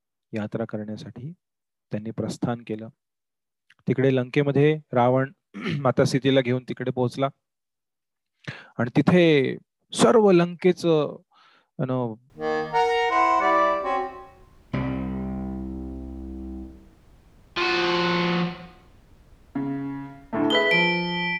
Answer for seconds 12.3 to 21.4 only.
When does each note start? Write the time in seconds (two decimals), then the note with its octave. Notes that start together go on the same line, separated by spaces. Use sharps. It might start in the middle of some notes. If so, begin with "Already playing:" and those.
12.37 D#3 A#3
12.73 A#4 F#5 A#5
13.11 E4 C5 F#5
13.41 G3 E4 D5
13.83 C4 C#4 F#4
14.73 C2 G3
17.57 F3 F#4
19.55 C#3
20.33 D2 A2 A3
20.50 G#4 B4 E5 B6 G7
20.71 F3 D7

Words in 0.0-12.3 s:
यात्रा करण्यासाठी त्यांनी प्रस्थान केलं. तिकडे लंकेमध्ये रावण माता सीतेला घेऊन तिकडे पोहोचला. आणि तिथे सर्व लंकेच